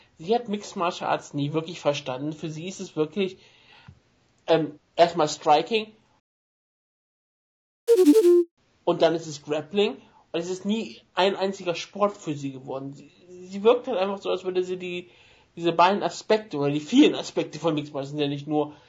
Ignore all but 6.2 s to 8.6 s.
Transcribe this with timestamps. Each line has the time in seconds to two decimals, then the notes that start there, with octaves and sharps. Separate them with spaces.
7.88 A#4
7.97 F#4
8.05 D4
8.14 A4
8.23 F4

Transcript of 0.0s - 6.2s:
sie hat Mixed Martial Arts nie wirklich verstanden. Für sie ist es wirklich ähm, erstmal Striking